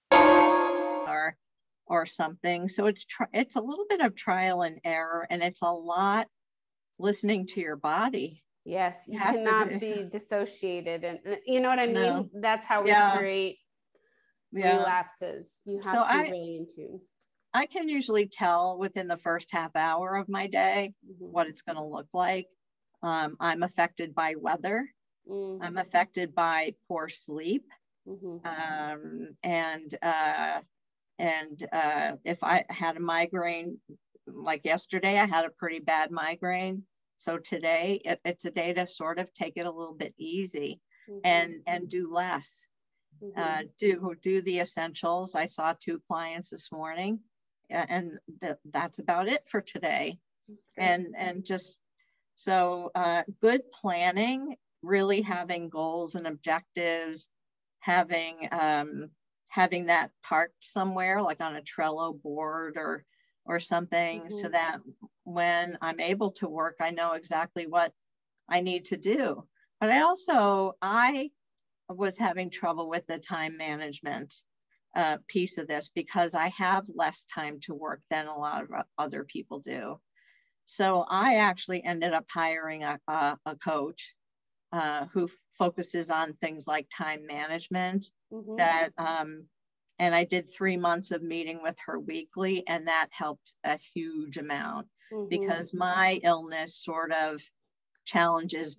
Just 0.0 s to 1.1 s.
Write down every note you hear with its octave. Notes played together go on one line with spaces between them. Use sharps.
D4 D#4 F4 C#5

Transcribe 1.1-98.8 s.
or or something. So it's tr- it's a little bit of trial and error, and it's a lot listening to your body. Yes, you, you cannot be. be. dissociated, and you know what I mean. No. That's how we yeah. create yeah. relapses. You have so to I, really in tune. I can usually tell within the first half hour of my day mm-hmm. what it's going to look like. Um, I'm affected by weather. Mm-hmm. I'm affected by poor sleep. Mm-hmm. Um, and uh, and uh, if I had a migraine, like yesterday, I had a pretty bad migraine. So today it, it's a day to sort of take it a little bit easy mm-hmm. and and do less. Mm-hmm. Uh, do do the essentials. I saw two clients this morning, and th- that's about it for today. And and just so uh, good planning, really having goals and objectives, having um, having that parked somewhere, like on a Trello board or or something, mm-hmm. so that when I'm able to work, I know exactly what I need to do. But I also, I was having trouble with the time management uh, piece of this because I have less time to work than a lot of other people do. So I actually ended up hiring a, a, a coach uh, who focuses on things like time management mm-hmm. that um, and I did three months of meeting with her weekly, and that helped a huge amount mm-hmm. because my illness sort of challenges